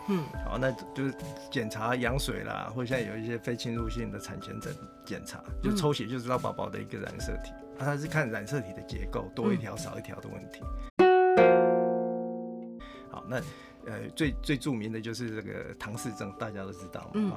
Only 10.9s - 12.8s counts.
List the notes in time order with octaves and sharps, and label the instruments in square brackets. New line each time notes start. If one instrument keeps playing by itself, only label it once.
[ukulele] F#4
[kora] F3 A#3